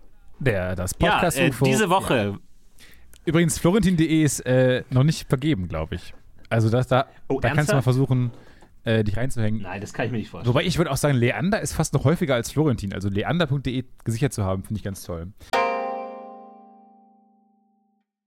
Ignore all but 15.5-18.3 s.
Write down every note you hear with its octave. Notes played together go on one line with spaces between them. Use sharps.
G#3 A#3 C4 G4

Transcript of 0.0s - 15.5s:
Der, das Podcast ja, äh, UFO. diese Woche. Übrigens, florentin.de ist äh, noch nicht vergeben, glaube ich. Also, das, da, Oh, da kannst du mal versuchen, äh, dich reinzuhängen. Nein, das kann ich mir nicht vorstellen. Wobei ich würde auch sagen, Leander ist fast noch häufiger als Florentin. Also leander.de gesichert zu haben, finde ich ganz toll.